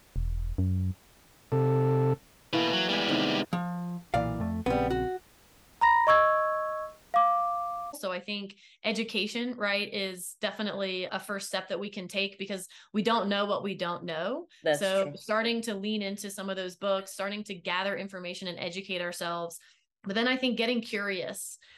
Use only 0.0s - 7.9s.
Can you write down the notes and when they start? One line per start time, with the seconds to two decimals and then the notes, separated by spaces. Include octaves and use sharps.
0.16 E1
0.58 F#2
1.52 C3 A4
2.53 B2 E3 A3 A#3 B4
2.73 F#3
2.89 G3 G#3 B3 G#5
3.09 C3 D#3 B3
3.53 F3
4.14 B1 A#2 E3 D5 F5
4.40 F2 A3
4.66 A#1 C#3 G3 B3 C4
4.90 F#4
5.81 A#5 B5 A#6
6.07 D#5 C#6 E6 G#6
7.14 F5 D6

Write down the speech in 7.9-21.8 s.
So I think education, right, is definitely a first step that we can take because we don't know what we don't know. That's so true. starting to lean into some of those books, starting to gather information and educate ourselves. But then I think getting curious